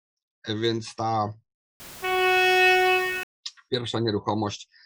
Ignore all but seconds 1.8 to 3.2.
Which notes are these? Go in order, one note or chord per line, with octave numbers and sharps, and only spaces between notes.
F#4